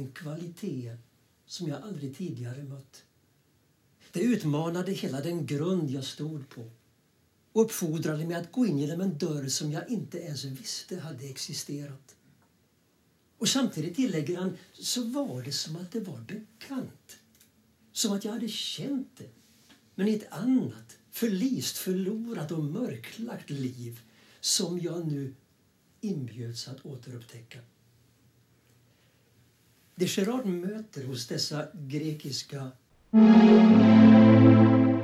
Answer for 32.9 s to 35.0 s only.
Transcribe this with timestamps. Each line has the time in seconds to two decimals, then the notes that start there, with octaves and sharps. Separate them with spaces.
33.13 F#3 A3 A#3 G#4
33.68 A2 C4 E4